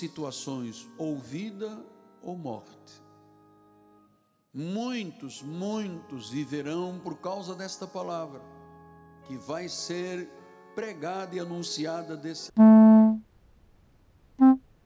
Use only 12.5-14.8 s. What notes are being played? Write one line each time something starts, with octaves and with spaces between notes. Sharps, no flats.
A3
C4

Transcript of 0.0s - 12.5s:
situações, ou vida ou morte. Muitos, muitos viverão por causa desta palavra, que vai ser pregada e anunciada desse